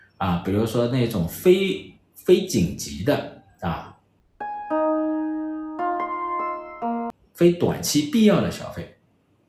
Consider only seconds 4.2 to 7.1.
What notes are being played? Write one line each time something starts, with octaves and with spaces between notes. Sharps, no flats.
G#5
D#4
F4
C6
E6
A#3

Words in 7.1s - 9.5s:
非短期必要的消费，